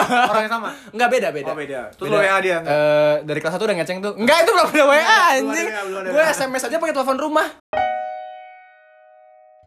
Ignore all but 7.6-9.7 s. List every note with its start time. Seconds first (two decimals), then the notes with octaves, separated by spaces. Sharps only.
7.73 D#5 F#5